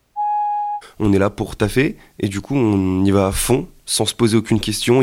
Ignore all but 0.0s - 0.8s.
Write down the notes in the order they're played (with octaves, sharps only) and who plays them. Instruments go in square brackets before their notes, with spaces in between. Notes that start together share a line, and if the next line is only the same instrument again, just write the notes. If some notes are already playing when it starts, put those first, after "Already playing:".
[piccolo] G#5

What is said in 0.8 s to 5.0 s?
on est là pour taffer et du coup on y va à fond sans se poser aucune question.